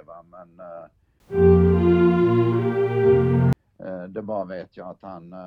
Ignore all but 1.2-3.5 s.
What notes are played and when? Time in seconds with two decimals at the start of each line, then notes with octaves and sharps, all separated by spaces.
1.31 F2 F3 A#3 G4
1.74 F4
2.16 A#2 A#3
2.58 G4
3.00 F2 C3 A#3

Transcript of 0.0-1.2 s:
va men